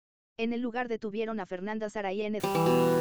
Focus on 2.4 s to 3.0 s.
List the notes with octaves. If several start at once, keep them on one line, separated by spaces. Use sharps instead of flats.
G3
E3
B2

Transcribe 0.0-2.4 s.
En el lugar detuvieron a Fernanda N.